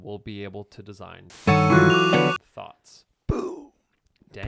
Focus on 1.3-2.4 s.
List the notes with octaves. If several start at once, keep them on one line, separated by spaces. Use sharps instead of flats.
G2 D#3 A4 C#5 F#5 C#6 D#7
E3 F#3 F4 C#6 F#6
D6 F7
D3 F3 B3 B4 C#5 D5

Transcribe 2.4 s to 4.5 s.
thoughts. Dang.